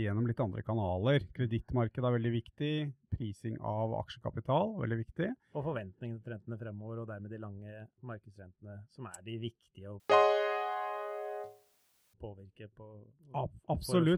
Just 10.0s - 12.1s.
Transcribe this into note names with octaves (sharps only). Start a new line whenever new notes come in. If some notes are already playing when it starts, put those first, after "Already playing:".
G#4 C#5 D#5 F#5 C6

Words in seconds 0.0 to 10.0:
gjennom litt andre kanaler. Kredittmarkedet er veldig viktig, prising av aksjekapital veldig viktig. Og forventningene til rentene fremover, og dermed de lange markedsrentene, som er de viktige å